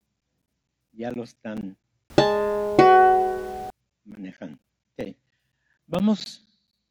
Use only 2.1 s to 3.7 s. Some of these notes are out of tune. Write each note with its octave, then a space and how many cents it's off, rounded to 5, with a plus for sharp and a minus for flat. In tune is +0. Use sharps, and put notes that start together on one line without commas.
G#3 -5 A5 +0
F#4 +20 B4 +20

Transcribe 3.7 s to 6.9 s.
manejando. Vamos